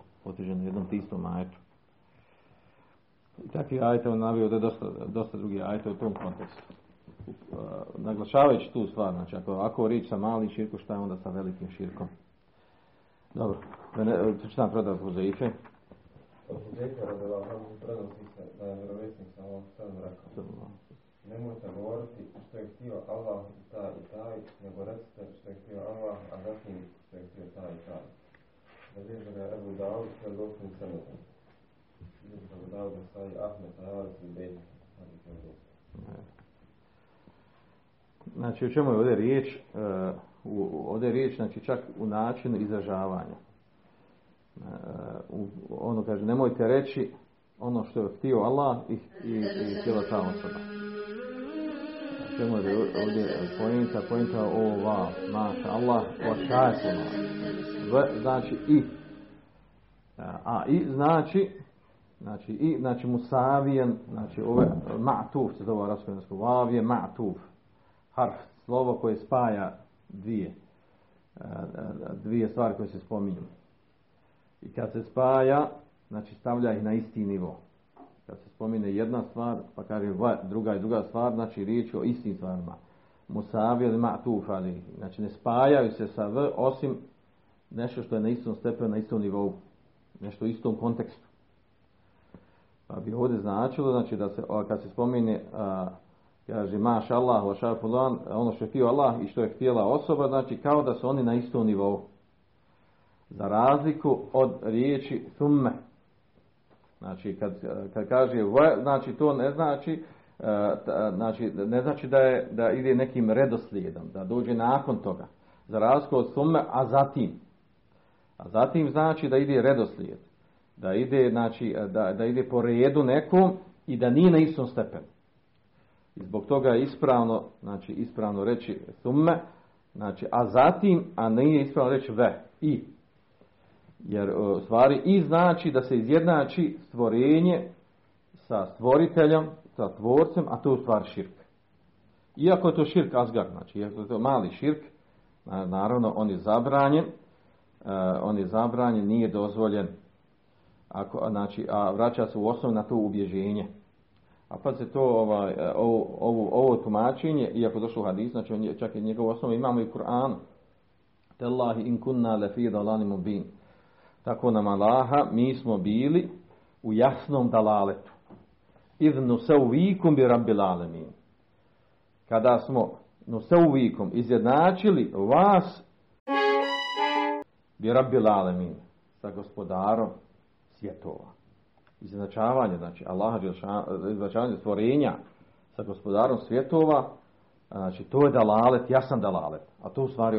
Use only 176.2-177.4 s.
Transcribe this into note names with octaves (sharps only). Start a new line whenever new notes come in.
C#4 G#4
B5
D4 G#4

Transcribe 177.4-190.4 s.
bi rabbil alemin sa gospodarom svjetova. Izjednačavanje, znači Allaha izjednačavanje stvorenja sa gospodarom svjetova, znači to je dalalet, jasan dalalet. A to u stvari